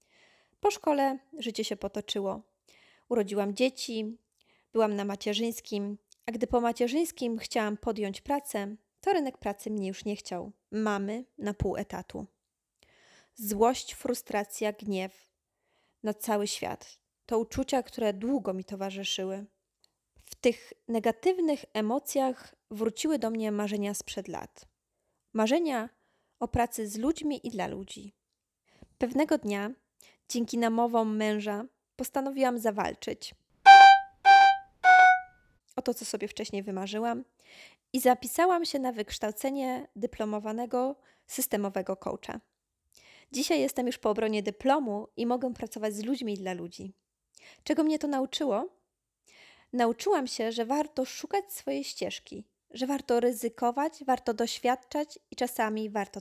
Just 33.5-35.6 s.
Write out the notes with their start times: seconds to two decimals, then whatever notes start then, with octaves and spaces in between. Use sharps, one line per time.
33.66 G5
34.26 G5
34.85 F#5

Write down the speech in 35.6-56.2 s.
o to, co sobie wcześniej wymarzyłam i zapisałam się na wykształcenie dyplomowanego systemowego coacha. Dzisiaj jestem już po obronie dyplomu i mogę pracować z ludźmi dla ludzi. Czego mnie to nauczyło? Nauczyłam się, że warto szukać swojej ścieżki, że warto ryzykować, warto doświadczać i czasami warto